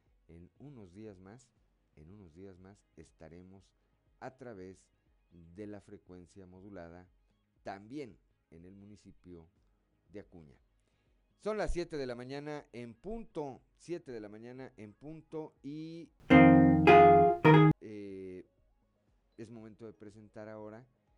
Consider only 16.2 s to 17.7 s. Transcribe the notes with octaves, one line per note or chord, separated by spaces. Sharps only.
F2 D#3 C4
F4 G#4
D#3 A#4
G#4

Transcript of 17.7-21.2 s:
eh, es momento de presentar ahora